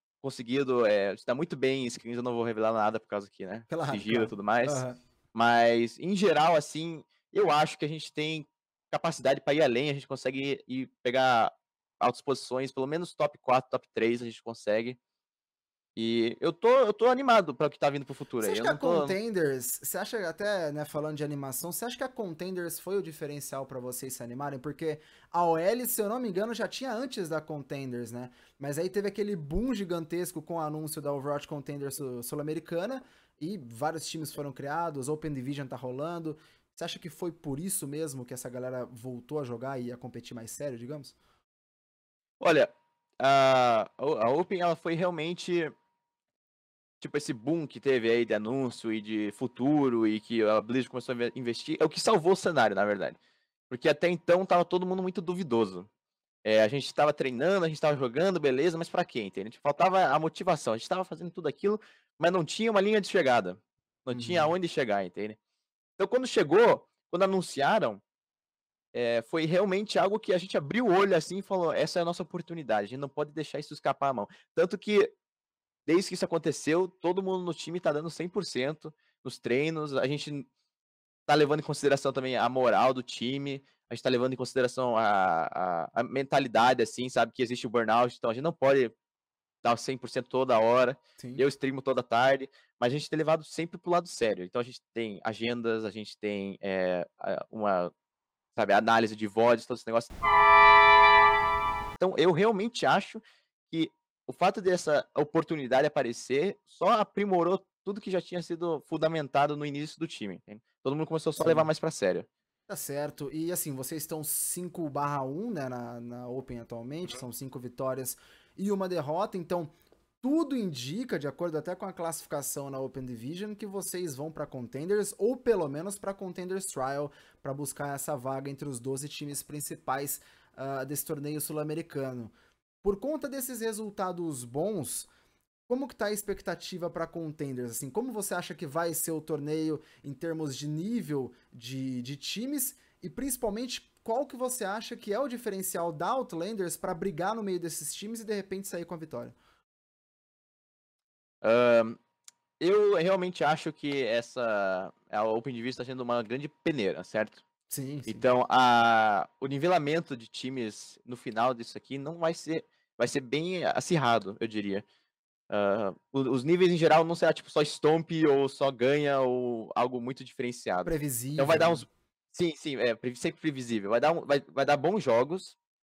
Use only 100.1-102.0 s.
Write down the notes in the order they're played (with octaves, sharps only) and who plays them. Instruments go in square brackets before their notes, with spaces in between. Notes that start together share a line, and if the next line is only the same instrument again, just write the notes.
[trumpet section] G#4 E5 A5 B5 D6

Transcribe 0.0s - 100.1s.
conseguido é, estar muito bem em screens, eu não vou revelar nada por causa que, né, claro, sigilo e tudo mais. Uhum. Mas, em geral, assim, eu acho que a gente tem capacidade para ir além, a gente consegue ir pegar altas posições, pelo menos top 4, top 3 a gente consegue. E eu tô, eu tô animado para o que tá vindo pro futuro você aí. Acha que a tô... Contenders, você acha até, né, falando de animação, você acha que a Contenders foi o diferencial para vocês se animarem? Porque a OL, se eu não me engano, já tinha antes da Contenders, né? Mas aí teve aquele boom gigantesco com o anúncio da Overwatch Contenders sul-americana e vários times foram criados, Open Division tá rolando. Você acha que foi por isso mesmo que essa galera voltou a jogar e a competir mais sério, digamos? Olha, a, a Open ela foi realmente tipo, esse boom que teve aí de anúncio e de futuro e que a Blizzard começou a investir, é o que salvou o cenário, na verdade. Porque até então tava todo mundo muito duvidoso. É, a gente estava treinando, a gente estava jogando, beleza, mas para quê, entende? Faltava a motivação. A gente estava fazendo tudo aquilo, mas não tinha uma linha de chegada. Não uhum. tinha aonde chegar, entende? Então, quando chegou, quando anunciaram, é, foi realmente algo que a gente abriu o olho assim e falou: essa é a nossa oportunidade, a gente não pode deixar isso escapar a mão. Tanto que desde que isso aconteceu, todo mundo no time tá dando 100% nos treinos. A gente tá levando em consideração também a moral do time. A gente tá levando em consideração a, a, a mentalidade, assim, sabe? Que existe o burnout. Então a gente não pode dar 100% toda hora. Sim. Eu streamo toda tarde. Mas a gente tem levado sempre pro lado sério. Então a gente tem agendas, a gente tem é, uma, sabe, análise de VODs, todos esses negócios.